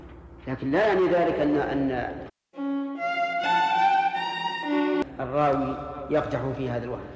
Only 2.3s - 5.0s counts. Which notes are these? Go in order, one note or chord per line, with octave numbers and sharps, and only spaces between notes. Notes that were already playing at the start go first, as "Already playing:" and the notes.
C#4
F5
F#5 A5
G5
A#5
D4 F#4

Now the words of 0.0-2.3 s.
لكن لا يعني ذلك أن أن